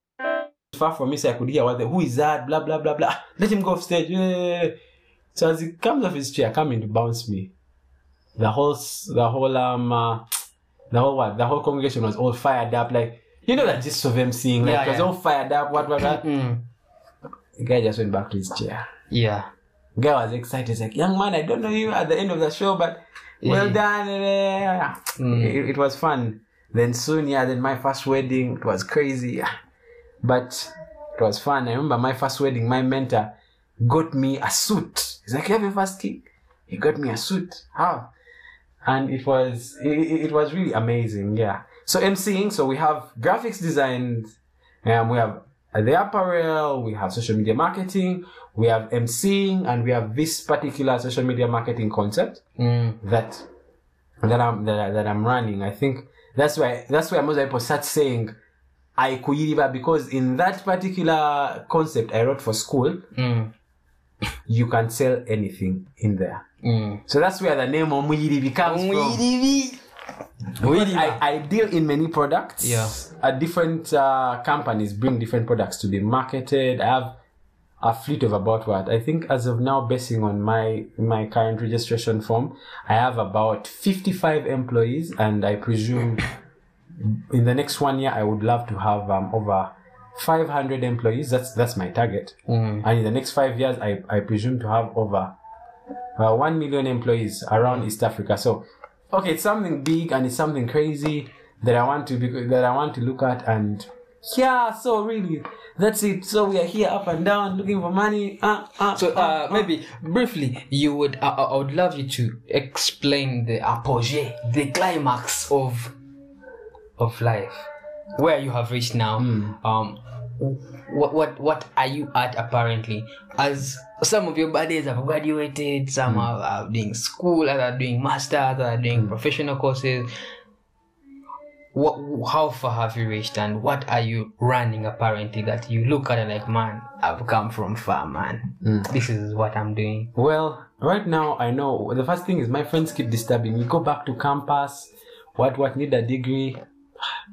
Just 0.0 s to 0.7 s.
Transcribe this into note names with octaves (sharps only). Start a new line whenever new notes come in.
C4 D4 E4